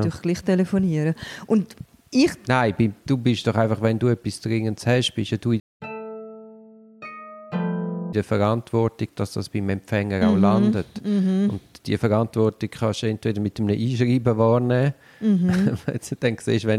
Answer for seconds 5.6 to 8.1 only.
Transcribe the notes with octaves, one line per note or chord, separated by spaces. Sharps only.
A3 E5
D#5 C#7
F3 G3 A3 B4 B5 G6